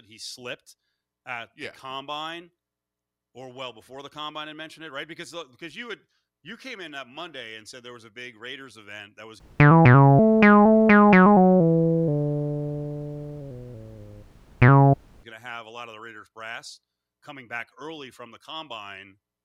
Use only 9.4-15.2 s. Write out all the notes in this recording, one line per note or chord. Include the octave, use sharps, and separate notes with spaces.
D3
E3
B2
C#3
A3
G#3
A3
G#3
F#3
G#3
F#3
E3
D3
C#3
B2
A2
G#2
B2
C#3